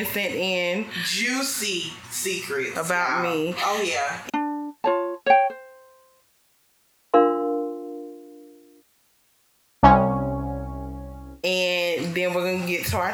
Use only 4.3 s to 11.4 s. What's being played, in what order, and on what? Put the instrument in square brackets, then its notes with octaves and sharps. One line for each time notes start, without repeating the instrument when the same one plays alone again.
[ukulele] D4
F4 C#5 A5
C#5 G5
C5
[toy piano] D4 F4 A#4 F5 C6
[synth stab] C2 C#4